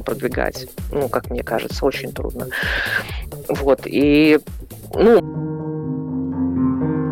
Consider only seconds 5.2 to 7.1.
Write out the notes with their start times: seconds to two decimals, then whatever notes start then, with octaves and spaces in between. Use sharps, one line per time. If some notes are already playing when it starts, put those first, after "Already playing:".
Already playing: F2 D#3 A#4
5.34 D#3
5.59 D#3
5.83 C3
6.08 F2
6.32 F2
6.56 C3
6.81 D#3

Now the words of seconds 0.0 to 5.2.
продвигать. Ну, как мне кажется, очень трудно. Вот. И ну,